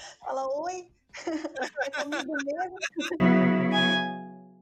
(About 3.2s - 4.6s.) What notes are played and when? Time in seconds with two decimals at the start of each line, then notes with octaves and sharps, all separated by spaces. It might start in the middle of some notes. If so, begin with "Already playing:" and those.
Already playing: C#3 F#3 B3 E4
3.72 G#5